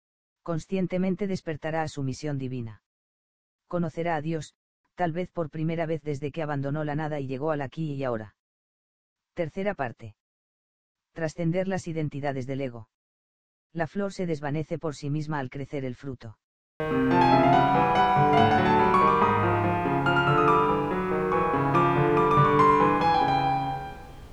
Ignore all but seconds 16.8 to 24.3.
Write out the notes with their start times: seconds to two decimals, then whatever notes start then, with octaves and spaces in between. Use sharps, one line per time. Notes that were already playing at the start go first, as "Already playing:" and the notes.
Already playing: D#3
16.91 C3
17.11 F3 A5
17.21 G#5
17.32 C#3 E5
17.43 F5
17.53 G3 F#5
17.74 E3
17.95 G3 F#5
18.16 D3
18.33 F5
18.37 A2 F#5
18.51 F#5
18.58 F#3
18.66 A5
18.79 G3
18.94 C#6
19.01 D#3
19.07 D6
19.22 G#2 D#6
19.43 F3
19.64 F3
19.85 C#3
20.06 F3 F6
20.16 F6
20.27 D3 E6
20.38 D#6
20.48 G3 D6
20.69 E3
20.91 F#3
21.11 D#3
21.32 E3 C#6
21.53 C#3
21.74 F3 D6
21.96 D3
22.16 G3 D6
22.31 D6
22.37 D3
22.45 C#6
22.59 G3 C6
22.80 E3
23.00 E3 G#5
23.14 G5
23.21 C#3
23.28 G5